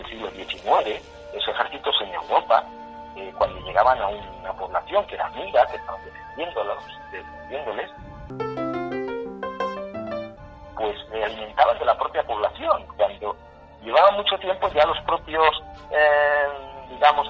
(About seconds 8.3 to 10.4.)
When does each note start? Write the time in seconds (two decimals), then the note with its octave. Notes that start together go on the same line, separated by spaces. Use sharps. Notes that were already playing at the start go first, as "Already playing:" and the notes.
Already playing: C3 G3
8.40 A4
8.57 C4 E4
8.73 F4
8.91 C4 G4
9.08 A#4
9.25 G3
9.43 C5
9.60 G3 C5
9.77 D5
9.94 A2 E5
10.07 E5
10.11 D5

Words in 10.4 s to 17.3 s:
pues se alimentaban de la propia población. Cuando llevaban mucho tiempo ya los propios, eh, digamos,